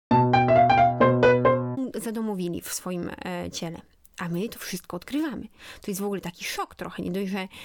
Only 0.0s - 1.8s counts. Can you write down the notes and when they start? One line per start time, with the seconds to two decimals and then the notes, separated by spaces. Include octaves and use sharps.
0.11 B2 A5
0.33 G5
0.48 E5
0.56 F5
0.70 G5
0.78 F5
1.00 B2 C5
1.23 B4
1.45 C5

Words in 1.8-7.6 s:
zadomowili w swoim e, ciele. A my to wszystko odkrywamy. To jest w ogóle taki szok trochę, nie dość, że